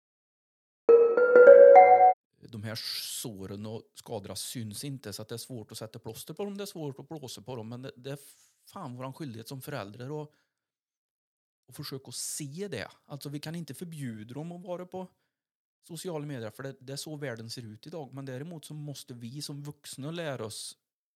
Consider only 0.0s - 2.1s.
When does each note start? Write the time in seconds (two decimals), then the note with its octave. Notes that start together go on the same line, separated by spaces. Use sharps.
0.89 A#4
1.17 B4
1.36 B4
1.47 C#5
1.76 F#5